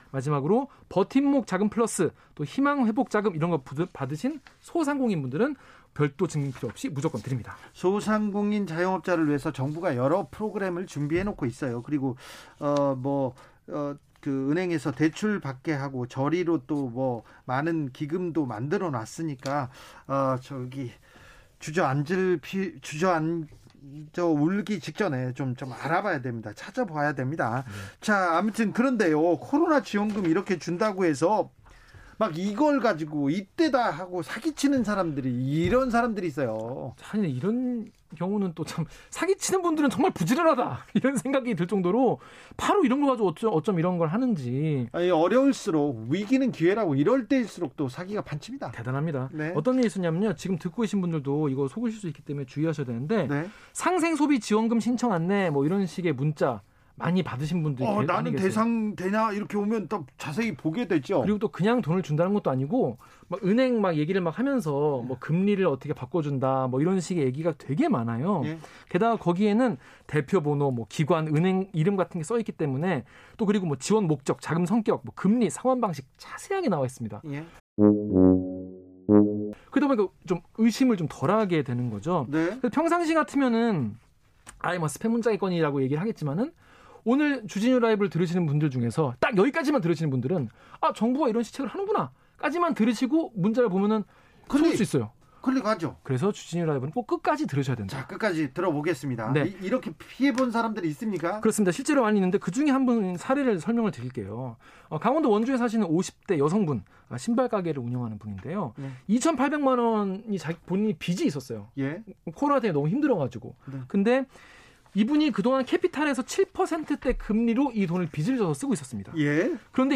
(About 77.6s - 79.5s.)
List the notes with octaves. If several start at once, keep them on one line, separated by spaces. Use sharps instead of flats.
G#2
F#2
G#2